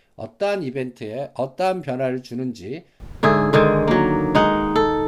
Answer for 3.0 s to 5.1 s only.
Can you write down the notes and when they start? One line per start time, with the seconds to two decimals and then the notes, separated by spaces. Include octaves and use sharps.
3.23 G#2 D3 G#4 E5
3.53 G#2 D3 D#3 G#3
3.88 F#3 A#3
4.35 G#3 D#4 F#5
4.76 A4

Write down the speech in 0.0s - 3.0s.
어떠한 이벤트에 어떠한 변화를 주는지